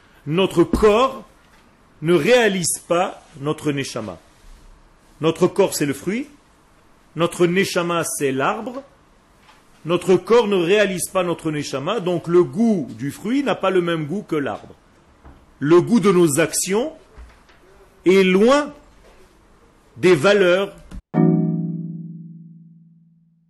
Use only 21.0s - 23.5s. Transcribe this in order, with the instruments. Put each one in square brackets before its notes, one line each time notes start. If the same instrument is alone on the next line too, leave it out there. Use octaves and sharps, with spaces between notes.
[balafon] E3 F#3 A3 C#4 D#4 F#4